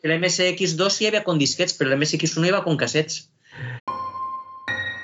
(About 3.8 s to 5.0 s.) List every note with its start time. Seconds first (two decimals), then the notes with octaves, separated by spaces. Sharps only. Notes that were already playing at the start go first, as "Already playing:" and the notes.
3.88 C6
4.68 A#6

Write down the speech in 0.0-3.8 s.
MSX2 sí había con disquetes, pero el MSX1 iba con cassettes.